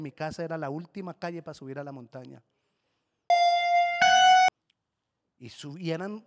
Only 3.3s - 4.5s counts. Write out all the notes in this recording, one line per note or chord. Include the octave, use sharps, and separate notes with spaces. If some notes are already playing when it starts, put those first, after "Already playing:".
Already playing: F5
F#5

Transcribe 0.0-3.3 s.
mi casa era la última calle para subir a la montaña.